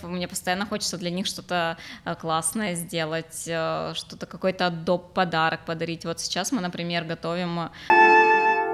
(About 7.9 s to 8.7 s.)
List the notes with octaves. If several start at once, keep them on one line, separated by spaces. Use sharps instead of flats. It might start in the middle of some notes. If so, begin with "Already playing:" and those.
Already playing: F4 G4 A4 A5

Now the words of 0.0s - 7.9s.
Мне постоянно хочется для них что-то э, классное сделать, э, что-то какой-то доп. подарок подарить. Вот сейчас мы, например, готовим